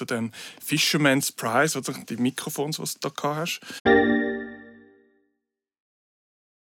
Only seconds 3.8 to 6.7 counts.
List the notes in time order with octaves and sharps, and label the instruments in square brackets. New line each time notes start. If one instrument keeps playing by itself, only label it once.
[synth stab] G1 A#3 D4 G4 A6 A#6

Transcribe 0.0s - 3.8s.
so dem Fisherman's Prize, oder die Mikrofons, was du da hast.